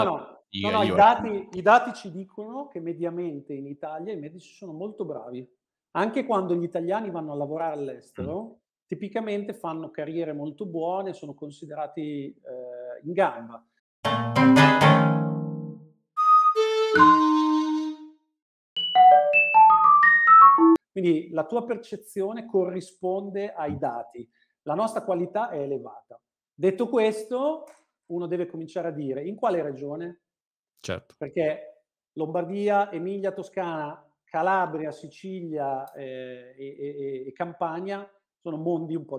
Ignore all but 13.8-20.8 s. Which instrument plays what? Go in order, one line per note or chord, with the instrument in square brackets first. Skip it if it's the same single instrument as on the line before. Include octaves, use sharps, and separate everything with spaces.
[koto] A#2 A3
G3 C4
D4 D#4 G#4 B4 D#5 E5
D#3 F3 A3 C#4
[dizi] D#6
A4
[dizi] D#4 [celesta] C6 F#6
[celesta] F#7
F#5
D5
E7
A5
D#6
D6
A#6
E6
C#6
E4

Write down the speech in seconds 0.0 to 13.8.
No, no, no, io, no, no i, dati, i, dati, ci dicono che mediamente in Italia i medici sono molto bravi. Anche quando gli italiani vanno a lavorare all'estero, mm. Tipicamente fanno carriere molto buone, sono considerati eh, in gamba.